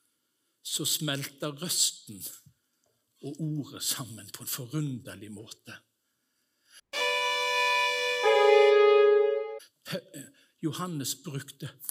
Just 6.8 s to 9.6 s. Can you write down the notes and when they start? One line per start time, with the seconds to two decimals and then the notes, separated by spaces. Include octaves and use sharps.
6.93 B4 D5
8.24 G#4 A4 C#5